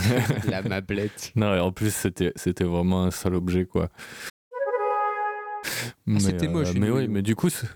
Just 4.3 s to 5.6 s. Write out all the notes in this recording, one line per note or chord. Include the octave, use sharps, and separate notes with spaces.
B4
C#5
G#4
B4
G#4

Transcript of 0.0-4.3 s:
la mablette. Non, et en plus, c'était, c'était vraiment un sale objet, quoi.